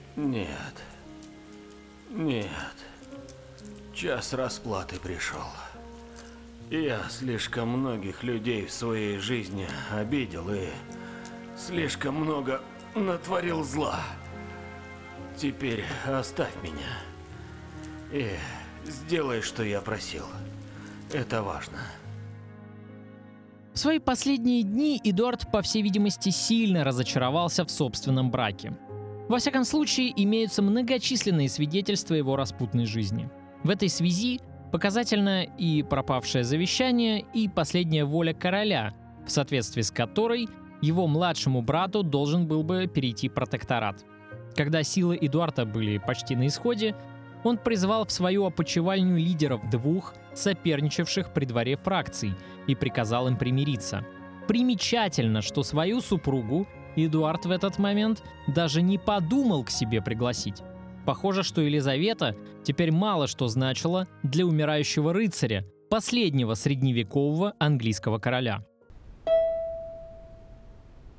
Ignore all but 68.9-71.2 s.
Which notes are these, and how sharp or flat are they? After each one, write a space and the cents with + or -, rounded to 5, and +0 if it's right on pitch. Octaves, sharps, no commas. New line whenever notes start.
E5 +0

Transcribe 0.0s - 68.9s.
Нет. Нет. Час расплаты пришел. Я слишком многих людей в своей жизни обидел и слишком много натворил зла. Теперь оставь меня. И сделай, что я просил. Это важно. В свои последние дни Эдуард, по всей видимости, сильно разочаровался в собственном браке. Во всяком случае, имеются многочисленные свидетельства его распутной жизни. В этой связи показательно и пропавшее завещание, и последняя воля короля, в соответствии с которой его младшему брату должен был бы перейти протекторат. Когда силы Эдуарда были почти на исходе, он призвал в свою опочивальню лидеров двух соперничавших при дворе фракций и приказал им примириться. Примечательно, что свою супругу Эдуард в этот момент даже не подумал к себе пригласить. Похоже, что Елизавета теперь мало что значила для умирающего рыцаря, последнего средневекового английского короля.